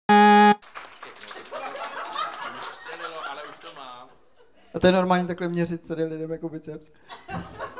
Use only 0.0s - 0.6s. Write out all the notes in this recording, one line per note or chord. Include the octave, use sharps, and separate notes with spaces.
G#3